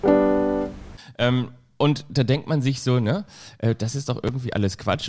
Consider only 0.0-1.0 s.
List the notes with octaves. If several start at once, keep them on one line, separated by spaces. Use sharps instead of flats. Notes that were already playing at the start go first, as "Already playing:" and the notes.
G3 B3 D4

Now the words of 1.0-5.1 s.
Ähm, und da denkt man sich so, ne, äh, das ist doch irgendwie alles Quatsch.